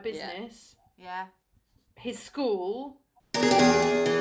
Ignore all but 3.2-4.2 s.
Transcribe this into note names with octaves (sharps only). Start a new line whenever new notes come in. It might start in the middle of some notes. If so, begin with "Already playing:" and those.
E2 A#4
G#4
G4
E2 G#4
E2
E3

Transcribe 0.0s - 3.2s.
business, Yeah. his school,